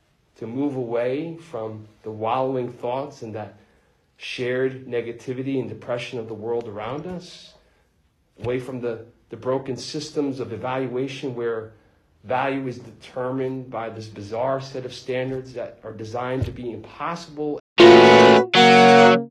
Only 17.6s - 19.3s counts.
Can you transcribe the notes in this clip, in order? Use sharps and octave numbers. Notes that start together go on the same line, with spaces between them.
A#2 A3 C#4 F4 F#4 B4 A#6
C#3 F#3 A#3 F#5